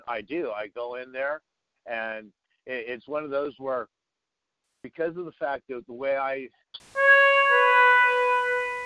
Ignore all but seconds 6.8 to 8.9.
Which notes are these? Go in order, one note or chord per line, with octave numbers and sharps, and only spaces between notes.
C#5
B4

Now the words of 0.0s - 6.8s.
I do. I go in there, and it, it's one of those where, because of the fact that the way I